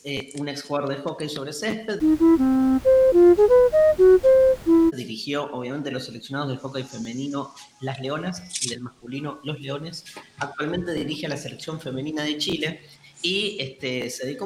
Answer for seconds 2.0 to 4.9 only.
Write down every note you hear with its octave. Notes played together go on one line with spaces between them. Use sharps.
D#4
E4
C4
C5
F4
G#4
B4
D#5
F#4
C5
E4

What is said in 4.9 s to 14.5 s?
dirigió obviamente los seleccionados del hockey femenino Las Leonas y del masculino Los Leones. Actualmente dirige a la selección femenina de Chile y este, se dedicó